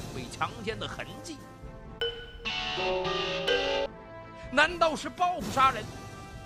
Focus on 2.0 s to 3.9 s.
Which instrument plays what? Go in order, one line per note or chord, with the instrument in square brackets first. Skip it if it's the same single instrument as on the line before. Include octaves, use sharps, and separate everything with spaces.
[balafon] A#4
[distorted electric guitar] A3 F#5
[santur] F3 F#3 D#5
[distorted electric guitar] E3 D#5 [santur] G4
[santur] C#4 [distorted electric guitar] G4 G#4 [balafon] A#4 B4
[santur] A3 A4 D#5